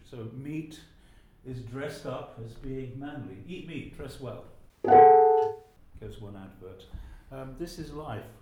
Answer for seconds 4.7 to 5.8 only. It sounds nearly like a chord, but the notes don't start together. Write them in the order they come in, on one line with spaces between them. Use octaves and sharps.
G#4 F#5 A4